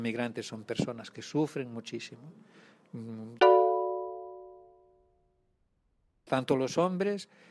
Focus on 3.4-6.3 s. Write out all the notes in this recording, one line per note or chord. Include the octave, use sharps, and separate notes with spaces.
F#4 A4 D5 F5 B5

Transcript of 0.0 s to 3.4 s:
emigrantes son personas que sufren muchísimo, mm,